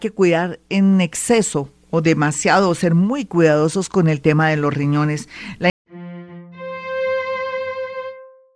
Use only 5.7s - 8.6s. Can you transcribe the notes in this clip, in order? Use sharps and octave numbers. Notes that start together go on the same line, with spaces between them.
F3
C5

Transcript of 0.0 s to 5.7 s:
que cuidar en exceso o demasiado, ser muy cuidadosos con el tema de los riñones. La